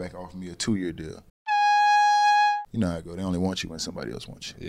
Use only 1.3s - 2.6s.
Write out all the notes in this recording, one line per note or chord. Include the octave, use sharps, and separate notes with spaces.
G#5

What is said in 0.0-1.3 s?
back and offered me a two year deal.